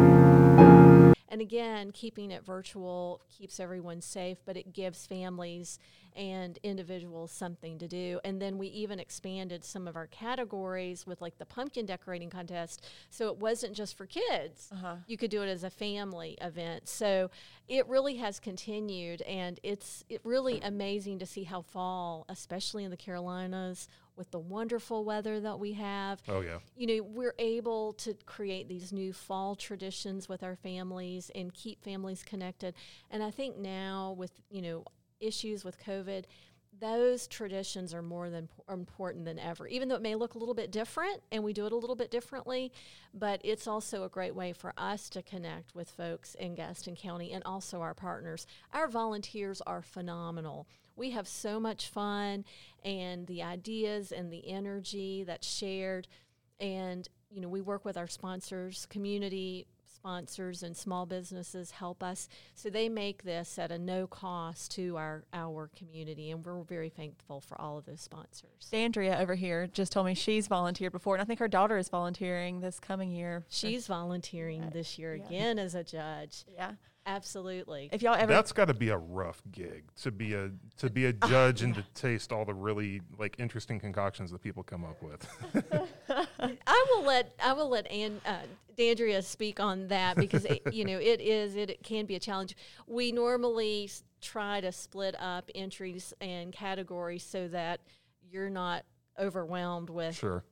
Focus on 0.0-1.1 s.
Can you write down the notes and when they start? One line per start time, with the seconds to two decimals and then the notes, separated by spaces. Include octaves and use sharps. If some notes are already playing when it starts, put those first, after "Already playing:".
Already playing: F2 C#3 F3 A#3
0.58 F2 C#3 F3 A#3 G#5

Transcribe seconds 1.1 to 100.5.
And again, keeping it virtual keeps everyone safe, but it gives families and individuals something to do. And then we even expanded some of our categories with like the pumpkin decorating contest, so it wasn't just for kids. Uh-huh. You could do it as a family event. So it really has continued, and it's it really amazing to see how fall, especially in the Carolinas, with the wonderful weather that we have. Oh, yeah. You know, we're able to create these new fall traditions with our families and keep families connected. And I think now with, you know, issues with COVID, those traditions are more than important than ever. Even though it may look a little bit different and we do it a little bit differently, but it's also a great way for us to connect with folks in Gaston County and also our partners. Our volunteers are phenomenal. We have so much fun and the ideas and the energy that's shared and you know we work with our sponsors community sponsors and small businesses help us so they make this at a no cost to our our community and we're very thankful for all of those sponsors Andrea over here just told me she's volunteered before, and I think her daughter is volunteering this coming year. she's volunteering this year yeah. again as a judge Yeah. Absolutely If y'all ever That's got to be a rough gig to be a to be a judge and to taste all the really like interesting concoctions that people come up with. I will let I will let Ann, uh, Dandria speak on that because it, you know it is it, it can be a challenge. We normally try to split up entries and categories so that you're not overwhelmed with Sure.